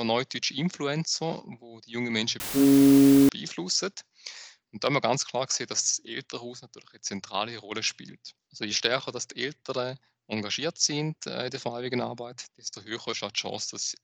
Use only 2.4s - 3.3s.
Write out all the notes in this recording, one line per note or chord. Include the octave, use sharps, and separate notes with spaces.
C#3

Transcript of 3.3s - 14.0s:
beeinflussen. Und da haben wir ganz klar gesehen, dass das Elternhaus natürlich eine zentrale Rolle spielt. Also je stärker dass die Eltern engagiert sind äh, in der freiwilligen Arbeit, desto höher ist auch die Chance, dass